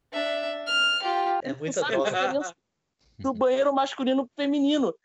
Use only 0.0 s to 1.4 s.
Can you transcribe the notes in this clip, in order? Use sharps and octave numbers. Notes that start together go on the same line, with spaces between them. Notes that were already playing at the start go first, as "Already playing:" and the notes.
D4 E5
F6
F4 G4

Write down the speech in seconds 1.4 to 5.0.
É muita droga. diferença do banheiro masculino pro feminino.